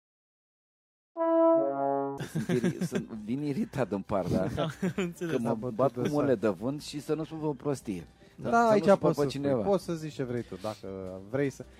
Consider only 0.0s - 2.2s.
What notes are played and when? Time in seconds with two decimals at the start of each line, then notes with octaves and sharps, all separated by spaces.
1.18 E4
1.56 C#3